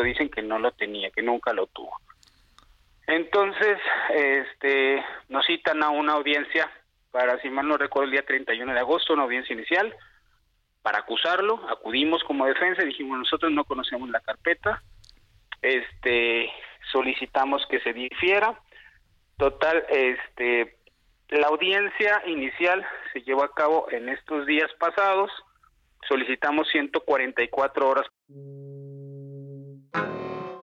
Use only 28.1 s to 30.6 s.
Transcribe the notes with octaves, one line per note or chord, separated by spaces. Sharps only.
C#3
D#1 E3 F#3 G#3 D#4 C5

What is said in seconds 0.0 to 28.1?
dicen que no lo tenía, que nunca lo tuvo. Entonces, este, nos citan a una audiencia para, si mal no recuerdo, el día 31 de agosto, una audiencia inicial, para acusarlo, acudimos como defensa, dijimos nosotros no conocemos la carpeta, este, solicitamos que se difiera, Total, este, la audiencia inicial se llevó a cabo en estos días pasados. Solicitamos 144 horas